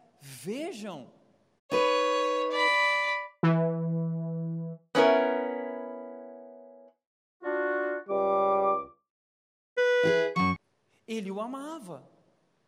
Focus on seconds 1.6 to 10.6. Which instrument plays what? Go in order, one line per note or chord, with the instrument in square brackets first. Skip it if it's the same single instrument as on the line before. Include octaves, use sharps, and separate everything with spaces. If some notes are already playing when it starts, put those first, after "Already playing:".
[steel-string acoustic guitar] D#4 B4 [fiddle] C#5
[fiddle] D5 B5
[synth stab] E3
[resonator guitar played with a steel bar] B3 C#4 E4 A#4
[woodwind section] D4 F4 F#4
[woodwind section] C#2 D6 [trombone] G3
[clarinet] B4
[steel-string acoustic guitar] E4 G4 G#4
[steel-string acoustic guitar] F#2 F#3 [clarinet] C#6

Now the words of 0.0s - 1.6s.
Vejam,